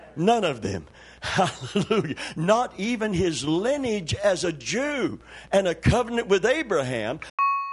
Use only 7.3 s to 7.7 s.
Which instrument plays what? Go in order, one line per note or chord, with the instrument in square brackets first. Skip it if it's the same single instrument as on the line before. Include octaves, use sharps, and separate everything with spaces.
[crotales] C#6